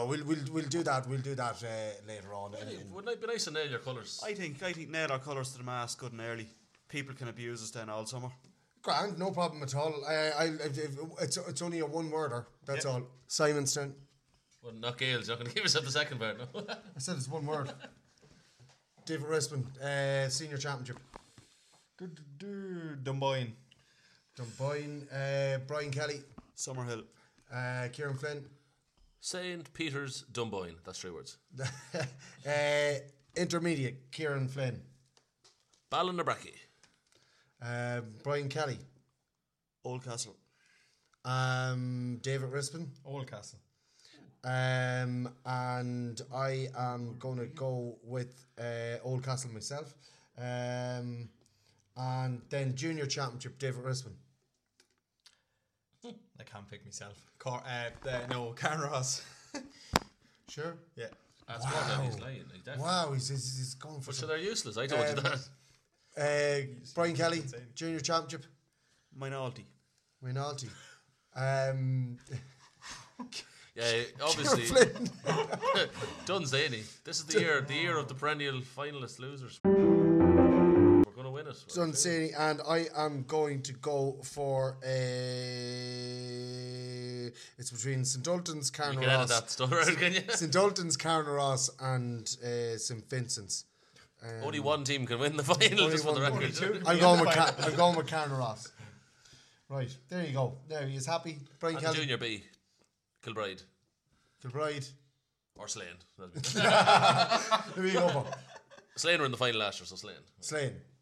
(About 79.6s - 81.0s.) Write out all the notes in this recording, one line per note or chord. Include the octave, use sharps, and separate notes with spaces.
G3
E3
E3
F2
C4
F3
G2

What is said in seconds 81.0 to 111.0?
We're going to win it. Dunsany, and I am going to go for a. It's between St Ultan's, You Carn can edit that stuff out, can you? St Ultan's, Carn Ross, and uh, St Vincent's. Um, Only one team can win the final, just for the one- record. only two can I'm going with final. I'm going with. Right there you go. Now is, happy. Brian And Kelly, Junior B, Kilbride Kilbride. Or Slane. Who are you going for? Slane were in the final last year, so Slane. Slane.